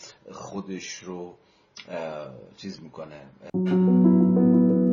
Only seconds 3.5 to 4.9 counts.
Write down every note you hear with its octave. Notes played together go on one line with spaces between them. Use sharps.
F#3
F#3
B3
E4
E4
B3
E4
B3